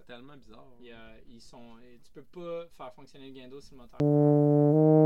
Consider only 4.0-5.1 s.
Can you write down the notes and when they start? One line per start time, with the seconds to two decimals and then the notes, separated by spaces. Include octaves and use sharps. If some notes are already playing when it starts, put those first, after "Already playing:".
Already playing: D3
4.72 D#3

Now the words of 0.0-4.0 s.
C'est tellement bizarre. Il a- ils sont, et tu peux pas faire fonctionner le guindo si le moteur